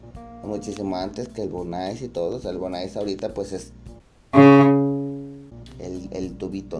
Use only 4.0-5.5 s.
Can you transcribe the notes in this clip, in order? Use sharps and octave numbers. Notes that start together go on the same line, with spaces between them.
C#3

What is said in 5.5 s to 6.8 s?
el, el tubito.